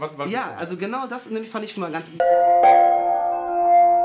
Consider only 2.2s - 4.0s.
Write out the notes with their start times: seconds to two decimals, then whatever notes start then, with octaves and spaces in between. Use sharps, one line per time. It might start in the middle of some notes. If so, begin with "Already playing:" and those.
Already playing: C4 A#4 C5 F5
2.30 F3
2.47 F3
2.63 F3 D5 G5
2.81 C4
2.97 F3
3.14 D4
3.31 C5
3.48 F4
3.64 A#3
3.81 F3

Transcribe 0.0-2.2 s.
Was, was Ja, also genau das nämlich fand ich schon mal ganz